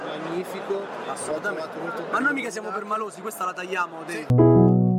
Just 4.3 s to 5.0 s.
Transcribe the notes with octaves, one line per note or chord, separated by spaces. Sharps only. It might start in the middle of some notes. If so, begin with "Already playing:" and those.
Already playing: B2
E4 G#4
F#3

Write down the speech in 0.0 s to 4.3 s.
magnifico, Assolutamente. Ma noi mica siamo permalosi, questa la tagliamo, Dave.